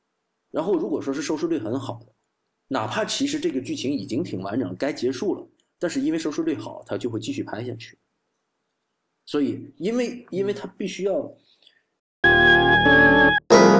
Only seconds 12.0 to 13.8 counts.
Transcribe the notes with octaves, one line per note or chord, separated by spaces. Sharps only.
D#1 F4 G4 G#5 G#6
C#4 D4 A4
C2 F3 A3 F4 G#4 A#4 B4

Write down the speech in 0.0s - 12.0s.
然后如果说是收视率很好的，哪怕其实这个剧情已经挺完整了，该结束了，但是因为收视率好，它就会继续拍下去。所以，因为因为它必须要，